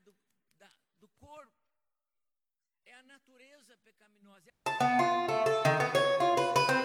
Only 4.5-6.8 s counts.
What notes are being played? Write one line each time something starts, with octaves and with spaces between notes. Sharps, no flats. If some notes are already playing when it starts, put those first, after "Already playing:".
A5
B3
F4
A3
A4
D#3
B3
C#5
F4
B4
B4
C4